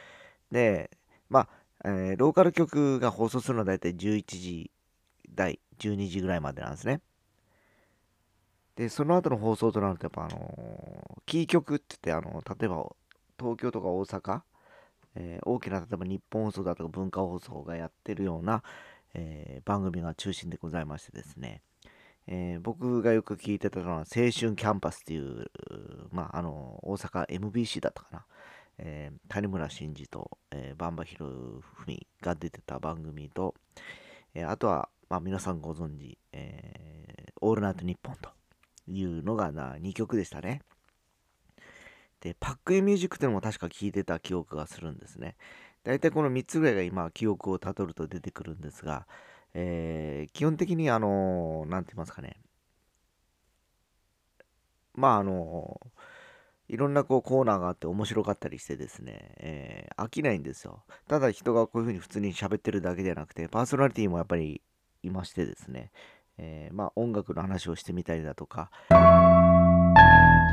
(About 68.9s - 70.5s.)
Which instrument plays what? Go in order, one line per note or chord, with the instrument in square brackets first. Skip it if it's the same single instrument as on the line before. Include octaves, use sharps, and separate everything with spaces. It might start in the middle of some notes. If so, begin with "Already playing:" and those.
[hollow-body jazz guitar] F2 [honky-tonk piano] E5 C#6
[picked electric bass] E1 [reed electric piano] A5 G#6